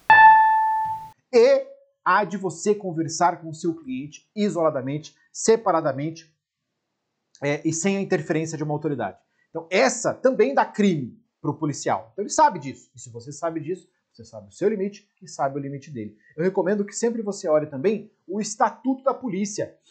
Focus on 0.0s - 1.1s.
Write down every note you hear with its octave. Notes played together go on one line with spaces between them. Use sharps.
A5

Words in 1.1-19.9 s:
e há de você conversar com o seu cliente isoladamente, separadamente é, e sem a interferência de uma autoridade. Então essa também dá crime para o policial. Então ele sabe disso. E se você sabe disso, você sabe o seu limite e sabe o limite dele. Eu recomendo que sempre você olhe também o Estatuto da Polícia.